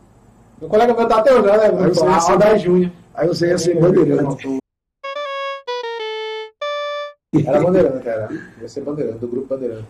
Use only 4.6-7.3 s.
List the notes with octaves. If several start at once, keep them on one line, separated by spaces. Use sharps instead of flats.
C#5
D5
C#5
B4
A#4
A4
D5